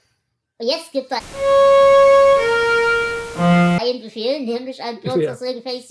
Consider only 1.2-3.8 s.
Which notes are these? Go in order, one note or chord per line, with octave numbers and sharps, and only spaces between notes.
C#5
A#4
F3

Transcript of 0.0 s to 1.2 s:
Und jetzt gibt er